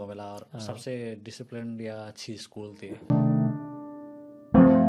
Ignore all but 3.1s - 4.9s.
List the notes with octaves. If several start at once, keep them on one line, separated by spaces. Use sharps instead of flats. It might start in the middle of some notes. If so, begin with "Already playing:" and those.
Already playing: C3 D#3 A3 D4
G2 F3 A3 C4